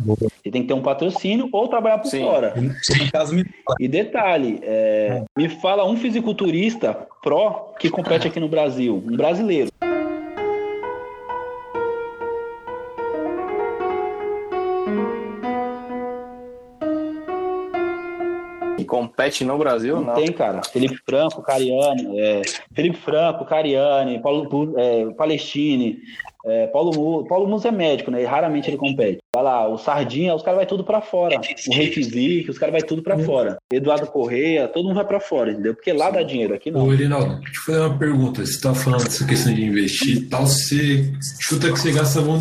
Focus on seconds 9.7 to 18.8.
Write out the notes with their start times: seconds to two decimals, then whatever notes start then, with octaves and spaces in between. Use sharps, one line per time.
9.82 F4
9.91 D#4
10.37 G#4
10.83 B4
11.29 B4
11.75 A#4
12.21 A#4
12.67 B4
12.98 A#4
13.14 D#4
13.25 F4
13.37 F#4
13.48 G#4
13.59 A#4
13.80 F#4
13.90 G#4
14.20 G#4
14.52 F#4
14.86 G#3
14.97 A#3
15.43 B3
15.89 B3
16.81 D#4
17.28 F#4
17.74 F4
18.20 F4
18.61 F4